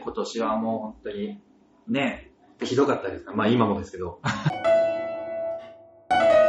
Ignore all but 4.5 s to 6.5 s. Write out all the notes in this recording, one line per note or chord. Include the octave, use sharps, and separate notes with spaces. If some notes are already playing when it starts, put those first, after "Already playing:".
Already playing: F#5
E5
F#5
E5
D#5